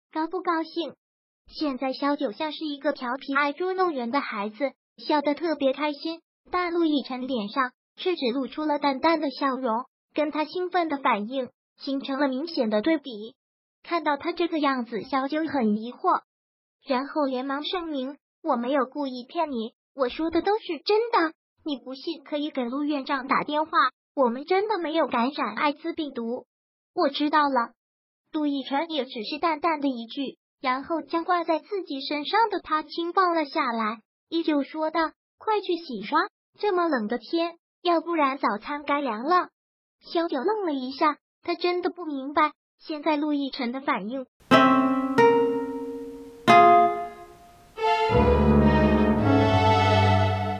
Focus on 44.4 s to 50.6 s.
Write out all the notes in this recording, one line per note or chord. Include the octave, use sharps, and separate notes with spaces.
C4 C#4 E5
A#4
F4 G#4
A4 F5
D2 G#3 B4
D#4
G#2 C#4 A4 E5 F#5
G2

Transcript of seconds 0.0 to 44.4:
高不高兴？现在萧九像是一个调皮爱捉弄人的孩子，笑得特别开心。但陆亦辰脸上却只露出了淡淡的笑容，跟他兴奋的反应形成了明显的对比。看到他这个样子，萧九很疑惑。然后连忙声明：“我没有故意骗你，我说的都是真的。你不信可以给陆院长打电话，我们真的没有感染艾滋病毒。”我知道了，杜奕晨也只是淡淡的一句，然后将挂在自己身上的他轻放了下来，依旧说道：“快去洗刷，这么冷的天，要不然早餐该凉了。”萧九愣了一下，他真的不明白现在陆亦辰的反应。